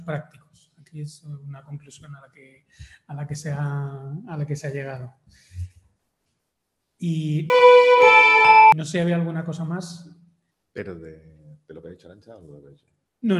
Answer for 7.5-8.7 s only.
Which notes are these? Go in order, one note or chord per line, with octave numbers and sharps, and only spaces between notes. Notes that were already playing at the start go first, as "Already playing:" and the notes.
Already playing: B4 D7
B5
A4 D7
A5